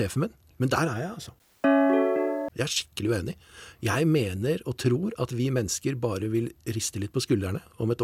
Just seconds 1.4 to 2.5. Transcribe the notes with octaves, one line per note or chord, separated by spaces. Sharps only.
C#4 C#5 E5
F#4 A4
D4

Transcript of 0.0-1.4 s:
sjefen min. Men der er jeg, altså.